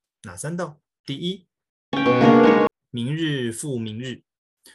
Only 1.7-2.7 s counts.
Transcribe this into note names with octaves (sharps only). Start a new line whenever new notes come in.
C#4 G5
B2
A#3 D4 G#4 A#4
G#3 D#4 C#5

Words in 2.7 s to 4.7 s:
明日复明日。